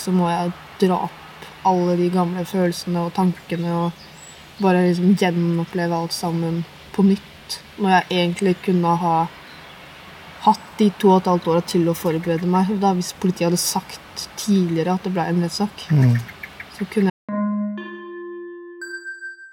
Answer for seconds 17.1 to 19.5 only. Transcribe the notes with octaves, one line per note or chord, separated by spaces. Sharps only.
G#3
F4
G6